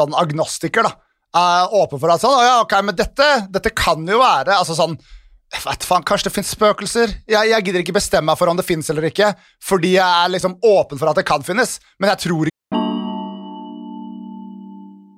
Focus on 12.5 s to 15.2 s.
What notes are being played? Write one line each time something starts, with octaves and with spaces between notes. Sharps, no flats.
G3 A#3 D4 F4 A5 F#7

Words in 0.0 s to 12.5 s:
sånn agnostiker, da. Jeg er åpen for at sånn, ja, ok, men dette, dette kan jo være Altså sånn jeg vet faen, Kanskje det fins spøkelser? Jeg, jeg gidder ikke bestemme meg for om det fins eller ikke, fordi jeg er liksom åpen for at det kan finnes, men jeg tror